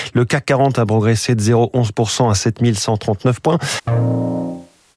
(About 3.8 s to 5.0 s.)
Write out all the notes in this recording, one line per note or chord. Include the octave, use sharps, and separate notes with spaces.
F2 A#2 D3 F3 C4 D#4